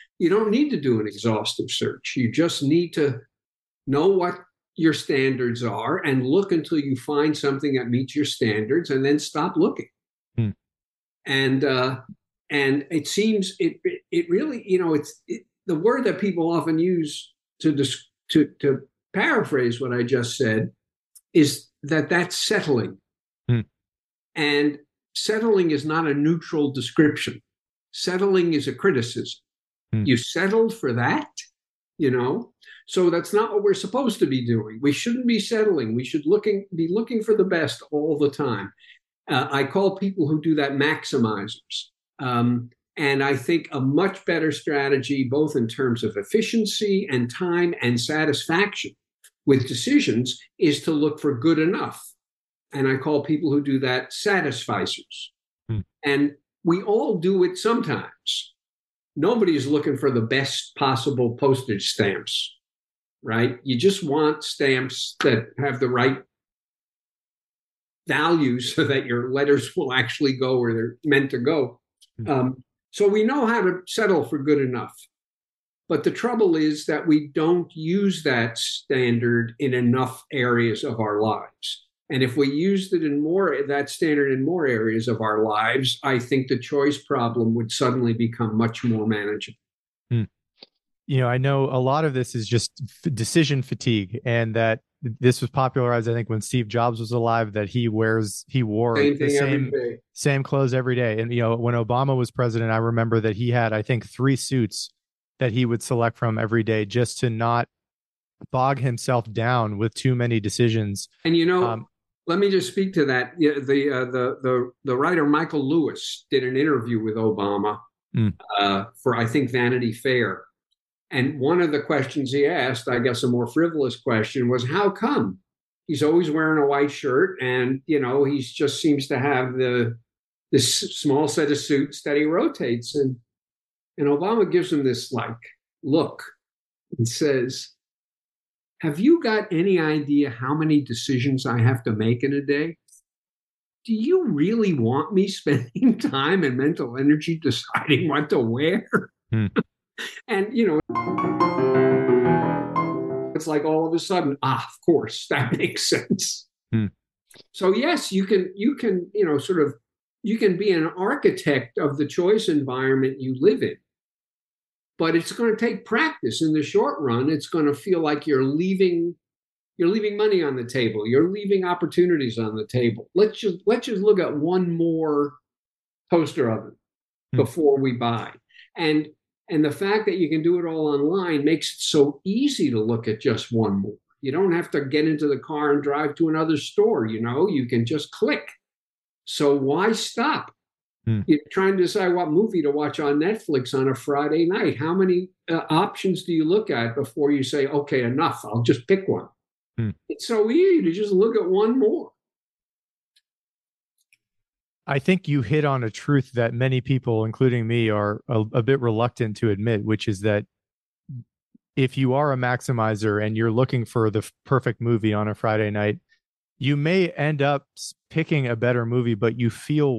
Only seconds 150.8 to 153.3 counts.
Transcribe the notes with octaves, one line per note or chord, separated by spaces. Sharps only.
A#2
C6
B1
C#6
B1
F3 C6
C3
C2
C2
B2
E2
E1
E1
E3 C6
C3
C2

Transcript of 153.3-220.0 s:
it's like all of a sudden ah of course that makes sense hmm. so yes you can you can you know sort of you can be an architect of the choice environment you live in but it's going to take practice in the short run it's going to feel like you're leaving you're leaving money on the table you're leaving opportunities on the table let's just let's just look at one more toaster oven hmm. before we buy and and the fact that you can do it all online makes it so easy to look at just one more. You don't have to get into the car and drive to another store, you know, you can just click. So why stop? Hmm. You're trying to decide what movie to watch on Netflix on a Friday night. How many uh, options do you look at before you say, okay, enough, I'll just pick one? Hmm. It's so easy to just look at one more. I think you hit on a truth that many people, including me, are a, a, bit reluctant to admit, which is that if you are a maximizer and you're looking for the perfect movie on a Friday night, you may end up picking a better movie, but you feel